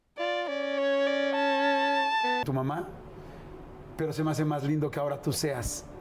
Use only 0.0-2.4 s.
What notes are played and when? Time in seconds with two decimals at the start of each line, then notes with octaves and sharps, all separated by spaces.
0.18 F4 D5
0.48 C#4 D5
0.77 C#5
1.07 D5
1.36 A5
2.23 B3